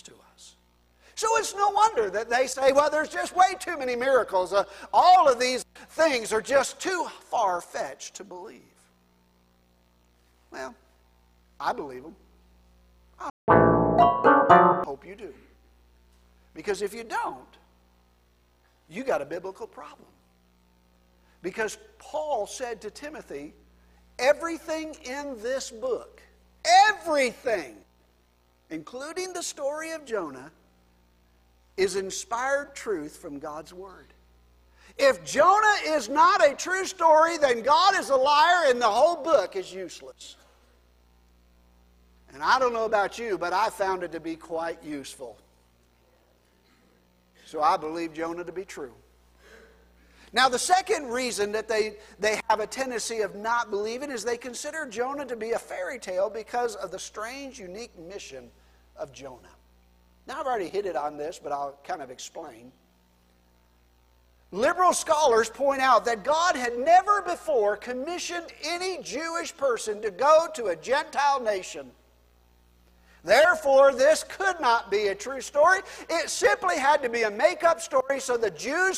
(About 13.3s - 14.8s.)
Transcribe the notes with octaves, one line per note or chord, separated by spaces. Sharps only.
A#1 E3 A3
F5 B5 C#6
C#4 D4 G#4 A#4 C5 C#5
F3 F#3 D5 F5 C6 D#6